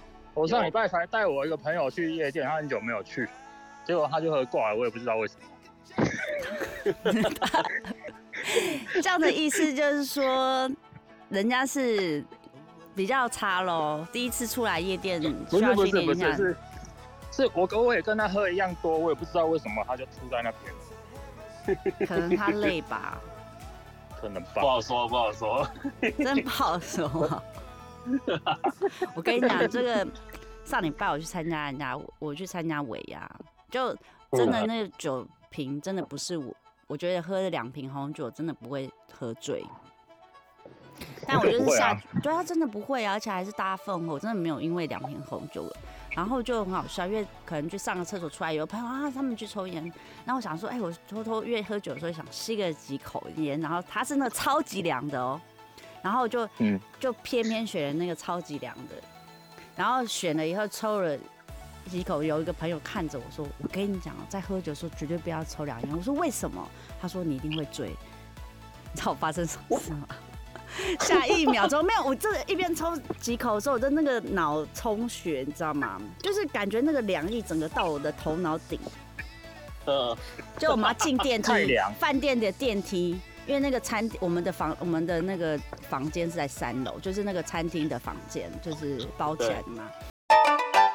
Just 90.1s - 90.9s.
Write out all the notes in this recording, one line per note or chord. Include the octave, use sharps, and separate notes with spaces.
A#4 D#5 A5
D4 D5
B4
G3 B4 G5 A5